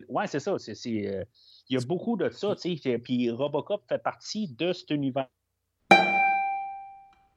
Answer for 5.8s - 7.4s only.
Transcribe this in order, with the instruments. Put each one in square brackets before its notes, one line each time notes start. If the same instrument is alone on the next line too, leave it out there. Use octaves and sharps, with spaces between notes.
[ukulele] G5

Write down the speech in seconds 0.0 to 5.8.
Oui, c'est ça. Euh, il y a beaucoup de ça. Puis Robocop fait partie de cet